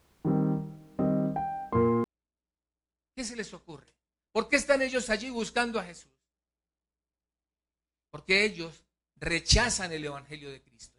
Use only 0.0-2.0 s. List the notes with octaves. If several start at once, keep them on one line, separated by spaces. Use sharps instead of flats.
D#3 G3 C4
D#3 G3 C4 D#5
G5
A#2 A#3 C6